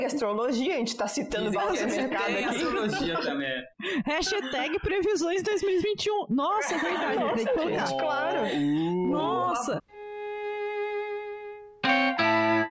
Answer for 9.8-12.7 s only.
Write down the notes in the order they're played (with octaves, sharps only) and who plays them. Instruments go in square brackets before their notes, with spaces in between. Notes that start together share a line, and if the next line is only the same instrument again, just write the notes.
[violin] G#4
[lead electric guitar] C4 C#5 [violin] F5 G5
[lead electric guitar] A2 E4 [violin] A5 B5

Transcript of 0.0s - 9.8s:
astrologia, a gente tá citando Walter Mercado Tem aqui. astrologia também. Hashtag previsões 2021. Nossa, é verdade. Nossa, gente, claro. Nossa,